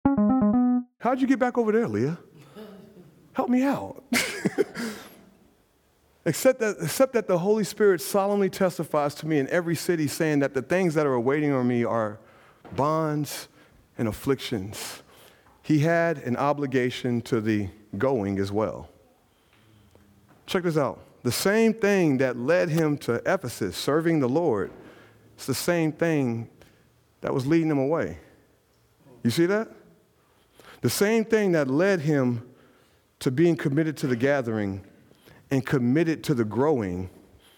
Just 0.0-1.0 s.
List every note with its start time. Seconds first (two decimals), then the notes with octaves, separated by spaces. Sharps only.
0.05 C#4
0.17 G#3
0.29 C4
0.41 G#3
0.53 B3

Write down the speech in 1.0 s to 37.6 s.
How'd you get back over there, Leah? Help me out. except, that, except that the Holy Spirit solemnly testifies to me in every city, saying that the things that are awaiting on me are bonds, and afflictions. He had an obligation to the going as well. Check this out. The same thing that led him to Ephesus, serving the Lord, it's the same thing that was leading him away. You see that? The same thing that led him to being committed to the gathering and committed to the growing